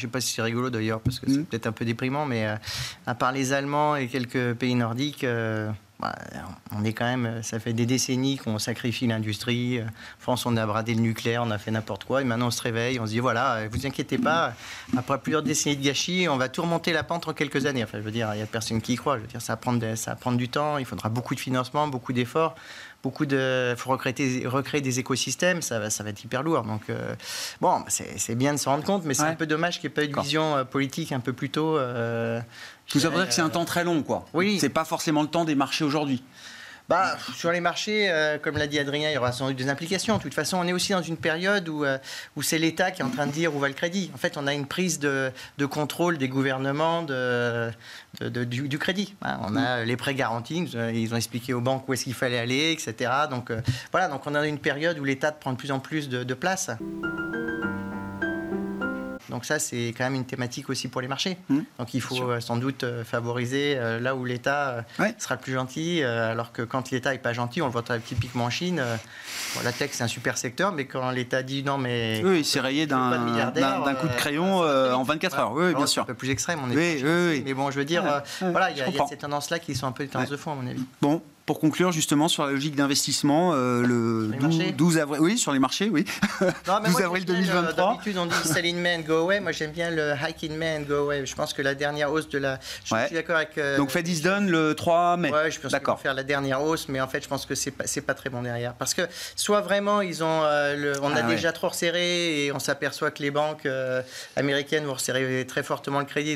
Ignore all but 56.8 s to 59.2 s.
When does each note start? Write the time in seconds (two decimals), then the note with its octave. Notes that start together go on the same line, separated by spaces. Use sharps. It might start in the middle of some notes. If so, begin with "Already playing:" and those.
Already playing: E3 G3
57.03 E3 F6
57.18 F6
57.33 A#3 G6
57.48 G6
57.62 G2 F6
57.92 G2
58.21 E4 G6
58.52 G3
58.81 C4 F6